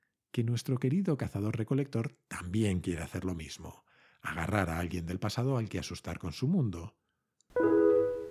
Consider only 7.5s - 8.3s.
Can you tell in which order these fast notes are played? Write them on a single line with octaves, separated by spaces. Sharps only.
B4 E4 G#4